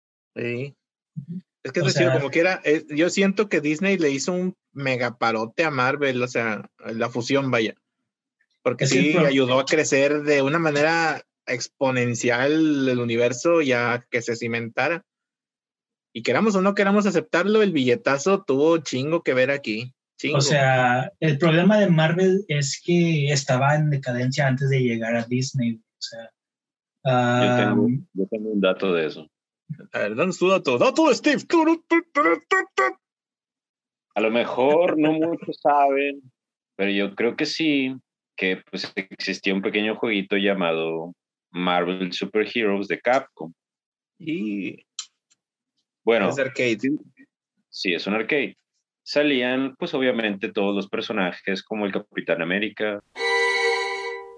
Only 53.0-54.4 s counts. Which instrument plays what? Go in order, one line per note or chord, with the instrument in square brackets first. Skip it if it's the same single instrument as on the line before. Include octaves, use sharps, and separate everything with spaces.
[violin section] G4 A#4 B5 B6 C#7